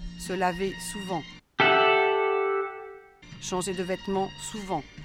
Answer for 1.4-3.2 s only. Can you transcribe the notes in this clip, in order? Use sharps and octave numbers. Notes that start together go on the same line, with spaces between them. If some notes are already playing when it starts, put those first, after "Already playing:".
G4 A4 E5 F#5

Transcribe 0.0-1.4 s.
se laver souvent,